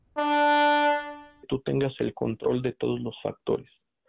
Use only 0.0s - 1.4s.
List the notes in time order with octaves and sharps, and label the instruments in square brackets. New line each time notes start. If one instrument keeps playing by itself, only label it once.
[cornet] D4